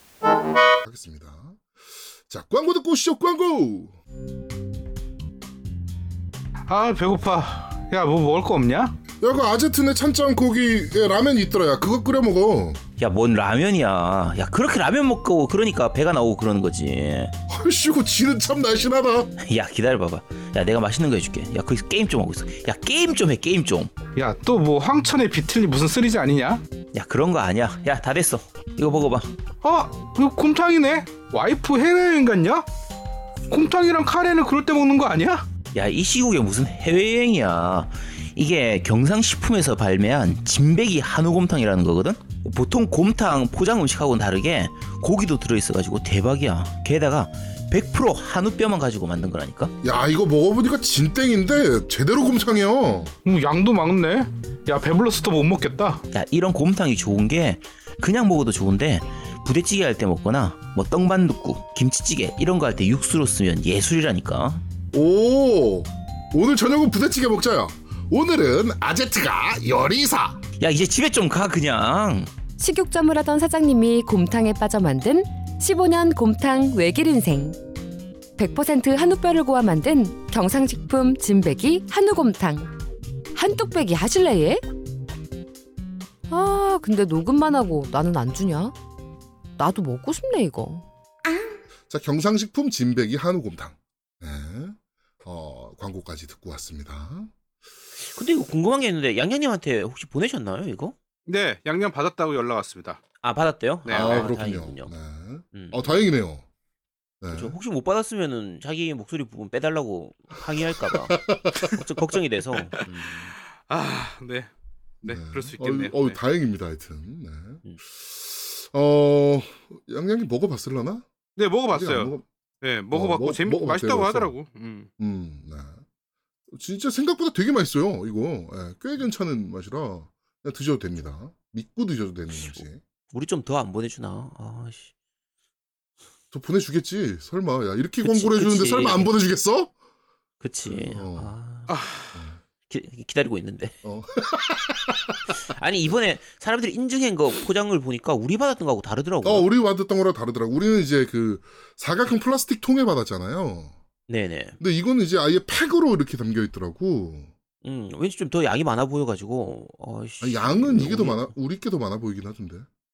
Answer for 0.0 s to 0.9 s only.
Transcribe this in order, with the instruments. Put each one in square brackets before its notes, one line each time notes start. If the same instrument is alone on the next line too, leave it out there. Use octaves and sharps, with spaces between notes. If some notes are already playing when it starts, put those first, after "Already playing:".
[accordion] E2 D#3 G#3 A4
D#2
B4 D#5 B5 C#6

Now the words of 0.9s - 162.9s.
하겠습니다. 자 광고 듣고 오시죠 광고. 아, 배고파. 야, 뭐 먹을 거 없냐? 야, 그 아제트네 찬장 거기에 라면이 있더라. 야, 그거 끓여 먹어. 야, 뭔 라면이야. 야, 그렇게 라면 먹고 그러니까 배가 나오고 그러는 거지. 아이고 지는 참 날씬하다. 야 기다려봐봐 야 내가 맛있는 거 해줄게 야 거기서 게임 좀 하고 있어 야 게임 좀해 게임 좀야 야또뭐 황천의 비틀리 무슨 쓰리지 아니냐? 그런 거 아니야 야다 됐어 이거 먹어봐 어 이거 곰탕이네. 와이프 해외여행 갔냐? 곰탕이랑 카레는 그럴 때 먹는 거 아니야? 야이 시국에 무슨 해외여행이야 이게 경상식품에서 발매한 진백이 한우곰탕이라는 거거든 보통 곰탕 포장 음식하고는 다르게 고기도 들어있어가지고 대박이야 게다가 100% 한우뼈만 가지고 만든 거라니까 야 이거 먹어보니까 진땡인데 제대로 곰탕이야. 음, 양도 많네. 야 배불러서 또못 먹겠다. 야 이런 곰탕이 좋은 게 그냥 먹어도 좋은데 부대찌개 할때 먹거나 뭐 떡반둣국 김치찌개 이런 거할때 육수로 쓰면 예술이라니까 오 오늘 저녁은 부대찌개 먹자야. 오늘은 아제트가 요리사. 야 이제 집에 좀가 그냥 식육점을 하던 사장님이 곰탕에 빠져 만든 15년 곰탕 외길 인생. 100% 한우뼈를 고아 만든 경상식품 진백이 한우곰탕. 한뚝배기 하실래예? 아, 근데 녹음만 하고 나는 안 주냐? 나도 먹고 싶네 이거. 자 경상식품 진백이 한우곰탕. 네. 어 광고까지 듣고 왔습니다. 근데 이거 궁금한 게 있는데 양양님한테 혹시 보내셨나요 이거? 네 양념 받았다고 연락 왔습니다. 아 받았대요? 네, 아, 네, 그렇군요. 다행이군요. 네. 음. 어 다행이네요. 네. 그렇죠. 혹시 못 받았으면은 자기 목소리 부분 빼달라고 항의할까봐 걱정, 걱정이 돼서 음. 아 네. 네, 그럴 수 있겠네요. 어, 어, 네. 다행입니다. 하여튼. 네. 음. 어 양양이 먹어봤을라나? 네 먹어봤어요. 먹어- 네 먹어봤고 어, 먹- 재밌 먹어봤대요, 맛있다고 벌써? 하더라고. 음. 음, 네. 진짜 생각보다 되게 맛있어요. 이거 예, 꽤 괜찮은 맛이라 그냥 드셔도 됩니다. 믿고 드셔도 되는 음식. 우리 좀더안 보내주나? 아씨. 저 보내주겠지. 설마 야 이렇게 그치, 광고를 해주는데 그치. 설마 안 보내주겠어? 그치. 어. 아. 아. 기, 기다리고 있는데. 어. 아니 이번에 사람들이 인증한 거 포장을 보니까 우리 받았던 거하고 다르더라고. 어, 우리 받았던 거랑 다르더라고. 우리는 이제 그 사각형 플라스틱 통에 받았잖아요. 네네. 근데 이거는 이제 아예 팩으로 이렇게 담겨 있더라고. 음 왠지 좀더 양이 많아 보여가지고. 어이씨. 아, 양은 이게 더 우리- 많아, 우리 게더 많아 보이긴 하던데.